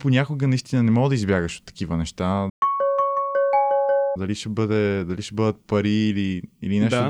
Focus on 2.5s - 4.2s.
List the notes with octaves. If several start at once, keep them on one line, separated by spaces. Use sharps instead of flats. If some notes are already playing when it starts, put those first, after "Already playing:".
C#6
C#5
C#6
C#6
C#5
G#5
C#5
C#5